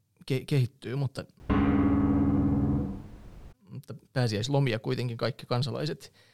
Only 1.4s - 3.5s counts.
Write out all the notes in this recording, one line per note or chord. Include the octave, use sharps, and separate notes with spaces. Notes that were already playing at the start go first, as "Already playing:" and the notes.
D#1 C#2 G2 C#3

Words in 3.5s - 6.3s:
mutta pääsiäislomia kuitenkin kaikki kansalaiset